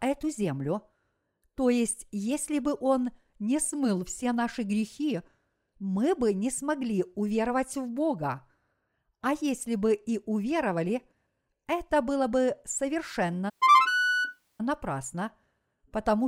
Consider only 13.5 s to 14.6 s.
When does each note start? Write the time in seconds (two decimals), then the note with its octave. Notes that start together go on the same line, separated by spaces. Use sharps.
13.62 C6
13.68 D6
13.74 C6
13.81 E6
13.87 F#6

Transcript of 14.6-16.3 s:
напрасно, потому